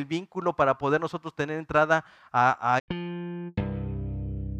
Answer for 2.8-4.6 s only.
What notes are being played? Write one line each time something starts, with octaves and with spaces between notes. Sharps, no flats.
F3
C2 G2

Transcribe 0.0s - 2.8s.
vínculo para poder nosotros tener entrada a,